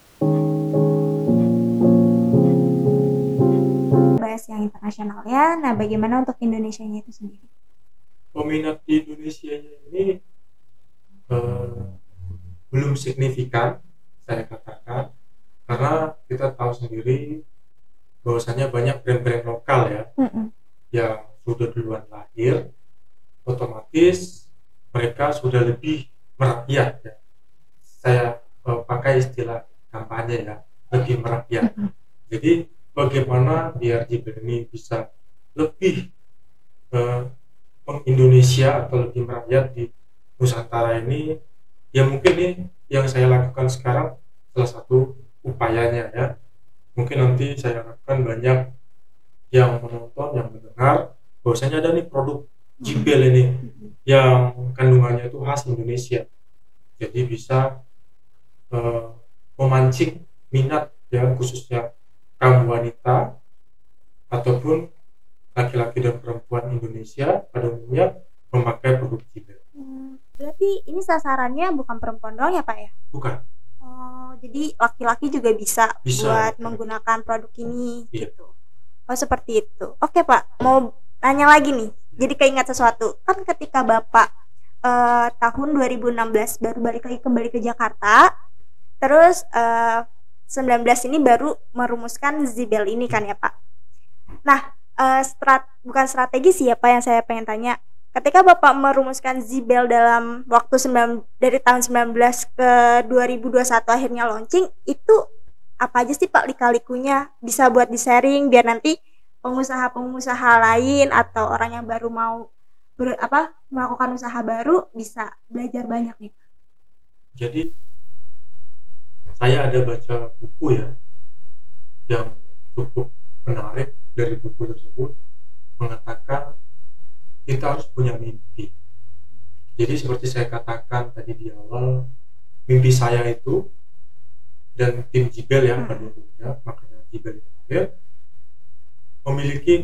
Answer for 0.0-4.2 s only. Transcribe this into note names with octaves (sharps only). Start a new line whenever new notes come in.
D#3 G#3 C#4
D#3 G#3 C#4
A#2 F3 A#3 C#4
A#2 F3 A#3 C#4
C#3 F3 G#3 C4
C#3 F3 G#3 C4
C#3 G3 C4 F4
C#3 G3 C4 F4